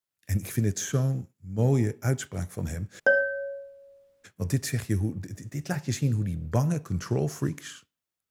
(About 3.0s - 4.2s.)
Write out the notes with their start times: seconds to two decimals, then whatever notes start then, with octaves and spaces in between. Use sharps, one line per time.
3.06 C#5